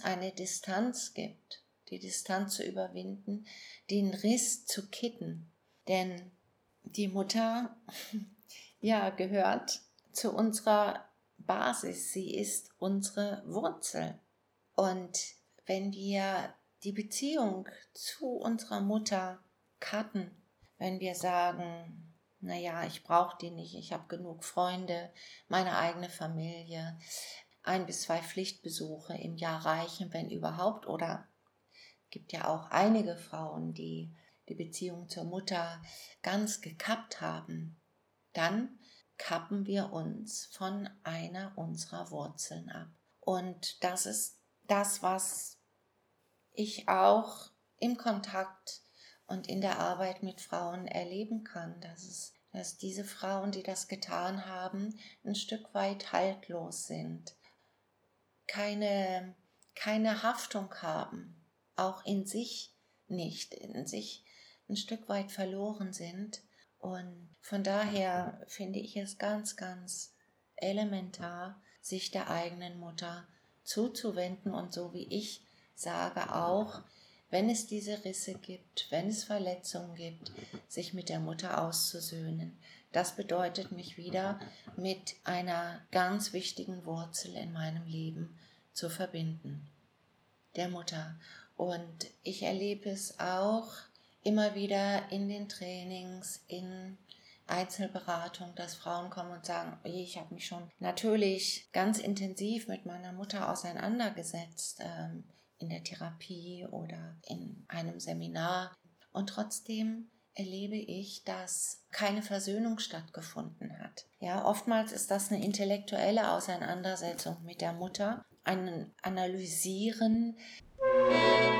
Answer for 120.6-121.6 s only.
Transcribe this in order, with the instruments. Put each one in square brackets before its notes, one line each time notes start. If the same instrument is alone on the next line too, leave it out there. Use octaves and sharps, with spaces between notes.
[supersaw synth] B2 C#5 [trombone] C5
[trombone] A3 [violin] E4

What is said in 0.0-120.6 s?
eine Distanz gibt, die Distanz zu überwinden, den Riss zu kitten. Denn die Mutter, ja, gehört zu unserer Basis. Sie ist unsere Wurzel. Und wenn wir die Beziehung zu unserer Mutter cutten, wenn wir sagen, naja, ich brauche die nicht, ich habe genug Freunde, meine eigene Familie, ein bis zwei Pflichtbesuche im Jahr reichen, wenn überhaupt, oder gibt ja auch einige Frauen, die die Beziehung zur Mutter ganz gekappt haben, dann kappen wir uns von einer unserer Wurzeln ab. Und das ist das, was ich auch im Kontakt und in der Arbeit mit Frauen erleben kann, dass es dass diese Frauen, die das getan haben, ein Stück weit haltlos sind, keine, keine Haftung haben, auch in sich nicht, in sich ein Stück weit verloren sind. Und von daher finde ich es ganz, ganz elementar, sich der eigenen Mutter zuzuwenden und so wie ich sage auch, wenn es diese Risse gibt, wenn es Verletzungen gibt, sich mit der Mutter auszusöhnen. Das bedeutet mich wieder mit einer ganz wichtigen Wurzel in meinem Leben zu verbinden, der Mutter. Und ich erlebe es auch immer wieder in den Trainings, in Einzelberatung, dass Frauen kommen und sagen, ich habe mich schon natürlich ganz intensiv mit meiner Mutter auseinandergesetzt. Ähm, in der Therapie oder in einem Seminar. Und trotzdem erlebe ich, dass keine Versöhnung stattgefunden hat. Ja, oftmals ist das eine intellektuelle Auseinandersetzung mit der Mutter, ein Analysieren,